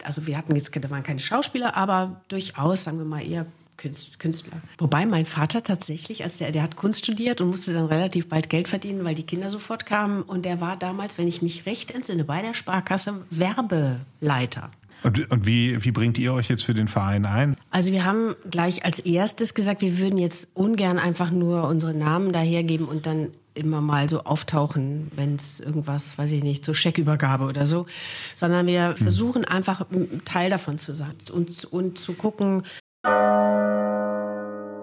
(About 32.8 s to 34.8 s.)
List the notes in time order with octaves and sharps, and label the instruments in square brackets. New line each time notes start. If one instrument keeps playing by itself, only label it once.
[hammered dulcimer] G#2 D4 D#5 F#5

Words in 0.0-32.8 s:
Also wir hatten jetzt, da waren keine Schauspieler, aber durchaus, sagen wir mal, eher Künstler. Wobei mein Vater tatsächlich, als der, der hat Kunst studiert und musste dann relativ bald Geld verdienen, weil die Kinder sofort kamen. Und der war damals, wenn ich mich recht entsinne, bei der Sparkasse Werbeleiter. Und, und, wie, wie bringt ihr euch jetzt für den Verein ein? Also wir haben gleich als erstes gesagt, wir würden jetzt ungern einfach nur unsere Namen dahergeben und dann immer mal so auftauchen, wenn es irgendwas, weiß ich nicht, zur Scheckübergabe oder so, sondern wir hm. versuchen einfach Teil davon zu sein und, und zu gucken,